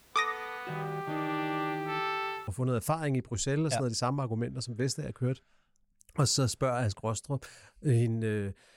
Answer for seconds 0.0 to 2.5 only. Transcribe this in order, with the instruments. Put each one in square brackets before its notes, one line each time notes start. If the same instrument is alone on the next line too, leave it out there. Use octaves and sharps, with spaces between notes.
[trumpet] B3 [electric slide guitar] A4 [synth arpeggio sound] D6 D#6 A#6
[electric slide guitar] D#3 G3 F#4 [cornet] G4
[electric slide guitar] D#3 E3 D#4 [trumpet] D4
[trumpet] A4